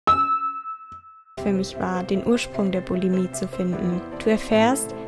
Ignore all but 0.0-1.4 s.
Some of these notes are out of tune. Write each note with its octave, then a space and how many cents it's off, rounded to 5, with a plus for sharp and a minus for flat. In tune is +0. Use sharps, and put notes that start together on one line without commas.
E6 -20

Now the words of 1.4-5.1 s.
für mich war, den Ursprung der Bulimie zu finden. Du erfährst,